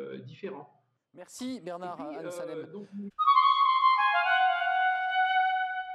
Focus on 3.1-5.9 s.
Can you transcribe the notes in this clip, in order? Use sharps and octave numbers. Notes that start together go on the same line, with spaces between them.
D#6
C#6
C6
C#6
C6
C6
G#5
F5
F#5
F5
F#5